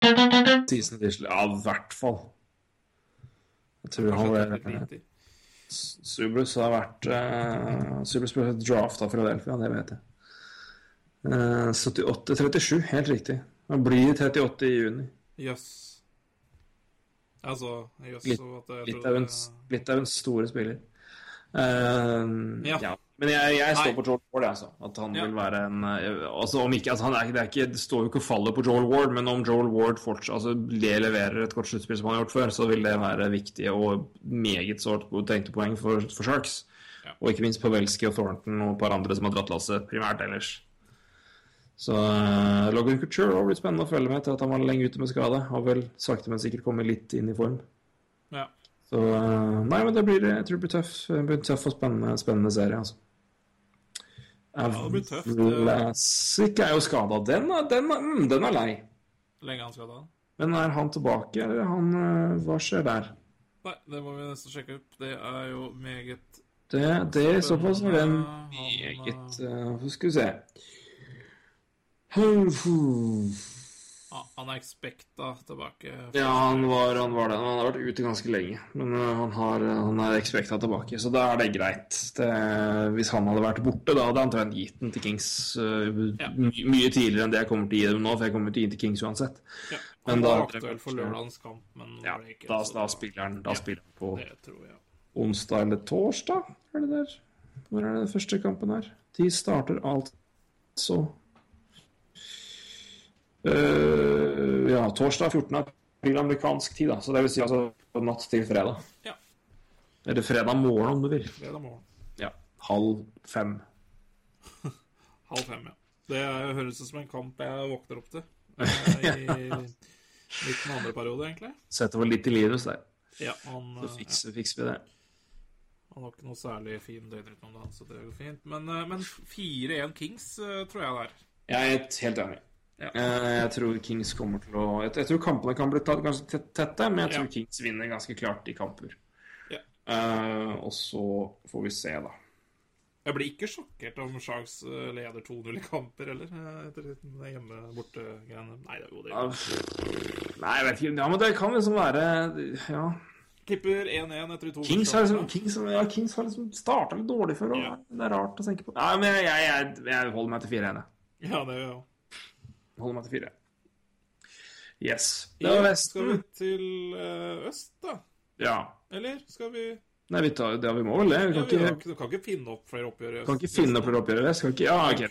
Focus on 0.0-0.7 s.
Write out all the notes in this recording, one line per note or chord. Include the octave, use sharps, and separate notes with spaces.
A#3
B3
B3
C4